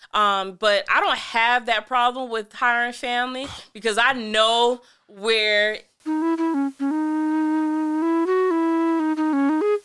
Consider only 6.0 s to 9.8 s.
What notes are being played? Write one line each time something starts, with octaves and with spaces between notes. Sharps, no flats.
D#4
E4
E4
C#4
C#4
D#4
E4
F#4
E4
D#4
D#4
C#4
D#4
G#4